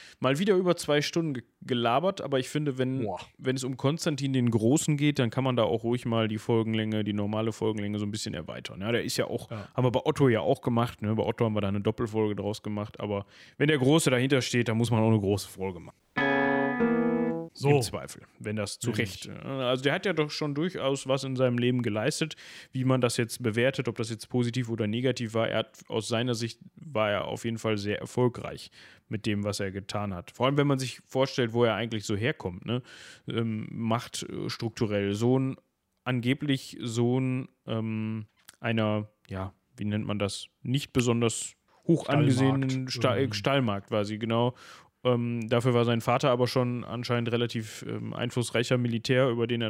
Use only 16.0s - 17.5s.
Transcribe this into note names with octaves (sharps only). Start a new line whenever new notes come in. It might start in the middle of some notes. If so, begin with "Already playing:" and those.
C#3 B3 A4 G#5
E3 A#3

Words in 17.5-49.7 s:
So. Im Zweifel, wenn das zu Recht. Also der hat ja doch schon durchaus was in seinem Leben geleistet, wie man das jetzt bewertet, ob das jetzt positiv oder negativ war. Er hat aus seiner Sicht war er auf jeden Fall sehr erfolgreich mit dem, was er getan hat. Vor allem, wenn man sich vorstellt, wo er eigentlich so herkommt, ne? Ähm, Macht äh, strukturell. Sohn, angeblich Sohn ähm, einer, ja, wie nennt man das, nicht besonders hoch angesehenen Stall, mhm. Stallmarkt quasi, genau. Ähm, dafür war sein Vater aber schon anscheinend relativ ähm, einflussreicher Militär, über den er